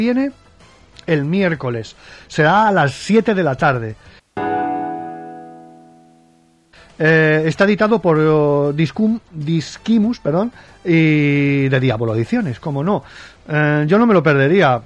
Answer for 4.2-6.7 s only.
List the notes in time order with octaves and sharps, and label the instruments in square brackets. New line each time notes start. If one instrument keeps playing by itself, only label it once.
[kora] E3 B3 D4 G#4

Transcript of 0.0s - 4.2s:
viene, el miércoles. Será a las 7 de la tarde.